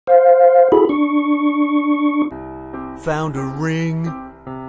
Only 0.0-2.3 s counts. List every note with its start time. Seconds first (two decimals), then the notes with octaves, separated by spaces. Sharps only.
0.07 C5 F5
0.72 E4 F#4 G#4 A4 B5
0.89 D4 C#6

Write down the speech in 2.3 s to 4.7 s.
Found a ring,